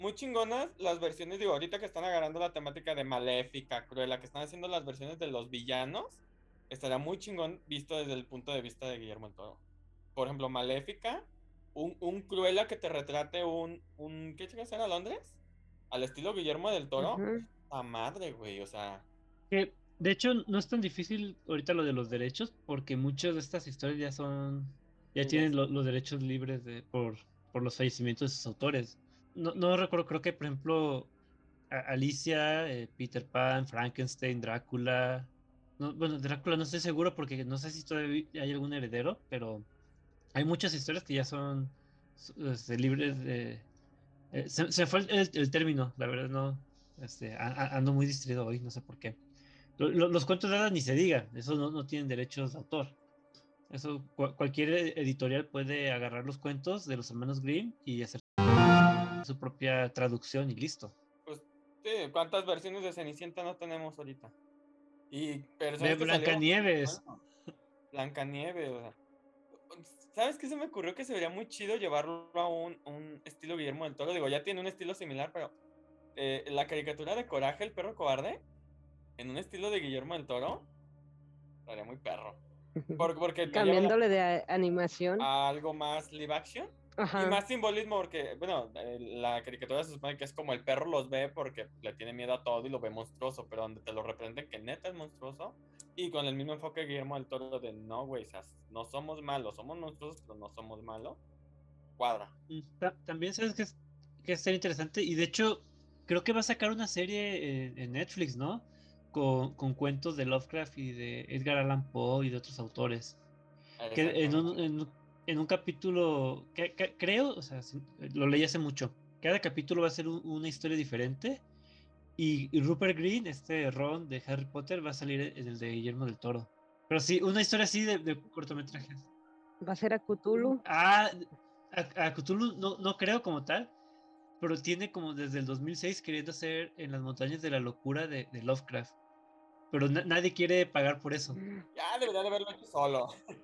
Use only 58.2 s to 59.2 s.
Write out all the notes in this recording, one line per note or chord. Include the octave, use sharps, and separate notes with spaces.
G2
A#2
F3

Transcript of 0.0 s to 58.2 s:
Muy chingonas las versiones, digo, ahorita que están agarrando la temática de Maléfica, Cruella, que están haciendo las versiones de los villanos, estaría muy chingón visto desde el punto de vista de Guillermo el Toro. Por ejemplo, Maléfica, un, un Cruella que te retrate un, un ¿qué chicas era Londres? Al estilo Guillermo del Toro, Ujú. a madre, güey, o sea, Que de hecho no es tan difícil ahorita lo de los derechos, porque muchas de estas historias ya son, ya Sí, tienen lo- los derechos libres de, por, por los fallecimientos de sus autores. No, no recuerdo, creo que por ejemplo a- Alicia, eh, Peter Pan, Frankenstein, Drácula. No, bueno, Drácula no estoy seguro porque no sé si todavía hay algún heredero, pero hay muchas historias que ya son este, libres de... eh, se, se fue el, el- el término, la verdad no. Este, a- a- ando muy distraído hoy, no sé por qué. Lo- lo- los cuentos de hadas ni se diga, esos no, no tienen derechos de autor. Eso, cua- cualquier e- editorial puede agarrar los cuentos de los hermanos Grimm y hacer